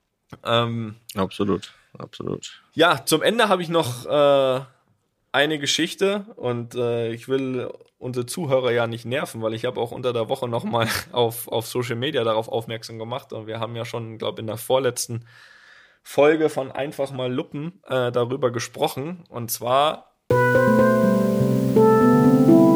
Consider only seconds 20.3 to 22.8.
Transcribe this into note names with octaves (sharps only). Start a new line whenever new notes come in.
B2 B4
C5
A3
C5
G3
C3
A3 A4
B3
D3
C4
G3 E4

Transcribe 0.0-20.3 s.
Ähm, absolut, absolut. Ja, zum Ende habe ich noch äh, eine Geschichte und äh, ich will unsere Zuhörer ja nicht nerven, weil ich habe auch unter der Woche nochmal auf, auf Social Media darauf aufmerksam gemacht und wir haben ja schon, glaube in der vorletzten Folge von Einfach mal Luppen äh, darüber gesprochen und zwar